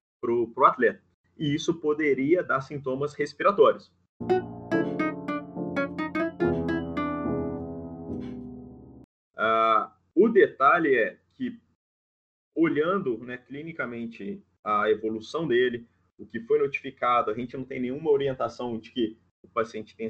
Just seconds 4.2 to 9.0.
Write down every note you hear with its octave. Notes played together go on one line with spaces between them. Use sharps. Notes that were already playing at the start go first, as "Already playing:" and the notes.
Already playing: A#1 A#2 F3 G#3 B3
F#4
C#3 F3 A3 D4 E4
D#4
D4
C#3 F3 A3 D4
C#4
D#4
D#4
E4
E2 C3 E3 G#3 F4
E4
D4
E2 C3 E3 G#3
C#2 B2 G3 B3 D#4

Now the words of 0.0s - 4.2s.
para o atleta. E isso poderia dar sintomas respiratórios.